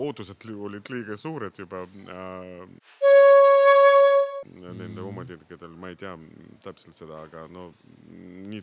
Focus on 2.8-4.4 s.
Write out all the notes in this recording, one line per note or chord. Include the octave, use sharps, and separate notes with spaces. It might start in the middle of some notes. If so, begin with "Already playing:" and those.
C#5